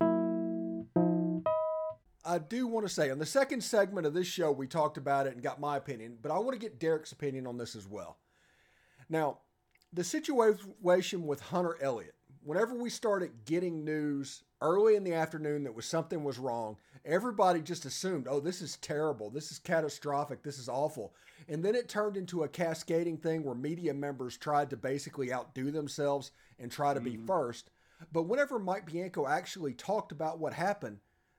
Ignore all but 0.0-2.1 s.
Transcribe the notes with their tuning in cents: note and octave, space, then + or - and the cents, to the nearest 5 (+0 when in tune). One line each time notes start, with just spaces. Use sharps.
F#3 -25 A#3 -40 E4 -5
F3 +0 D#4 +35
D#5 +25 B5 +0